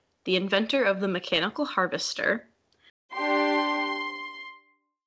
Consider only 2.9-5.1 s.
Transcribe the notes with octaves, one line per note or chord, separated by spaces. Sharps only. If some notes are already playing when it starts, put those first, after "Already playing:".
D4 G4 C6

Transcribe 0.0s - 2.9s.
the inventor of the mechanical harvester,